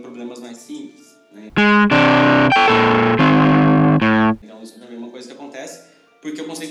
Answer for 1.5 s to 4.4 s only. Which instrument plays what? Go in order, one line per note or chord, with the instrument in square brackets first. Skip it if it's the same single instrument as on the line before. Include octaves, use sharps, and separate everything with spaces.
[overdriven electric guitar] G#3
C3 D4
A4 G5
A#2 A4
D#3 C4
A2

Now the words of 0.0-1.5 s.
problemas mais simples. Né?